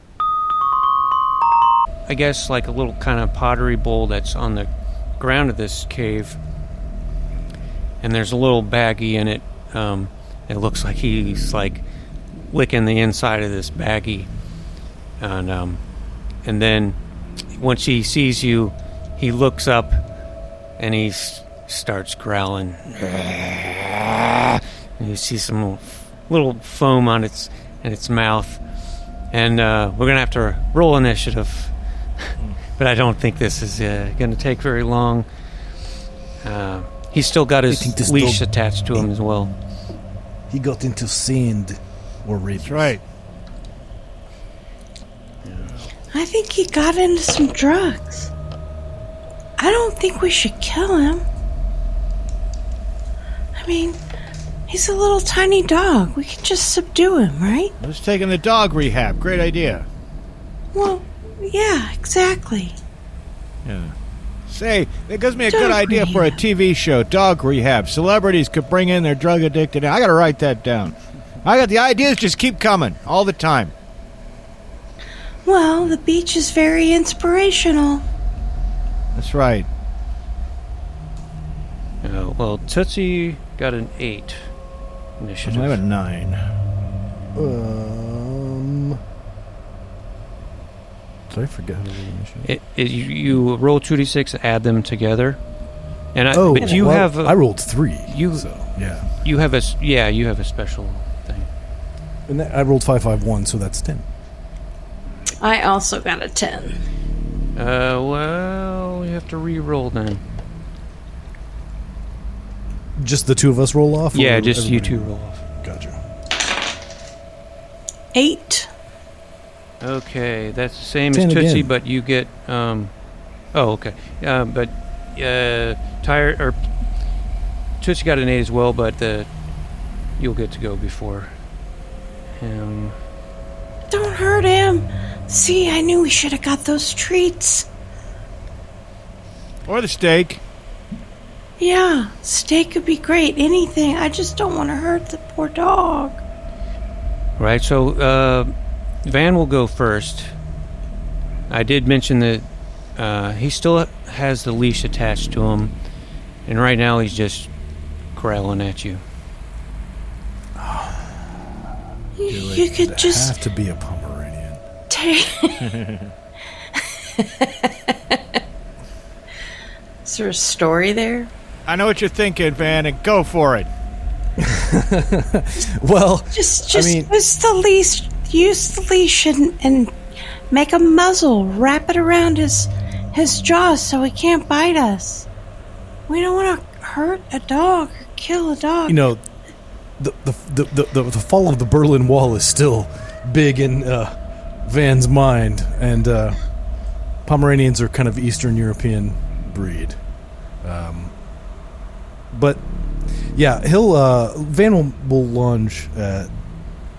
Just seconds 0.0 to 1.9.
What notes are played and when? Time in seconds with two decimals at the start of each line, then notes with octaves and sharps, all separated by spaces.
0.20 D#6
0.50 D#6
0.61 C#6
0.73 C6
0.83 C#6
1.12 C6
1.42 A#5
1.52 A#5
1.62 C6